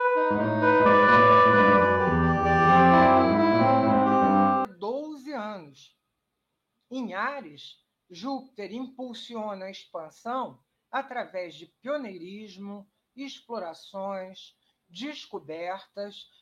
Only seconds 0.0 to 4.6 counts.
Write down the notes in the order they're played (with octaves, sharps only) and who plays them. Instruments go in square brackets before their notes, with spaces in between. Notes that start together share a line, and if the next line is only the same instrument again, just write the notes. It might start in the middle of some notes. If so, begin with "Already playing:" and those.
Already playing: [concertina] B4
D#4
[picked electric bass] G#2
[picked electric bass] A2 [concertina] D#4
[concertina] B4
[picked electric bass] A2
[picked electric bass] G#2 [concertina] D5
[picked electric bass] A#2 [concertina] B4
[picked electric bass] A2
[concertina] D5
[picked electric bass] A2
[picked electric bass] G#2 [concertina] B4
[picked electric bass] G2
G#2
[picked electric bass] F#2 [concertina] D5
[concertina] G4
[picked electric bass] E2
[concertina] G4
[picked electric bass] E2
[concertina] D5
[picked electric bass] E2
[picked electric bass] F2 [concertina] C4
[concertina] E4
[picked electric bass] F#2
[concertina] E4
[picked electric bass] G#2
[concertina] E4
[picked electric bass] A#2
[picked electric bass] A2 [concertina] C4
[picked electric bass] A2 [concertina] C4
[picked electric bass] G#2
[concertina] G4
[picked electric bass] G2
[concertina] C4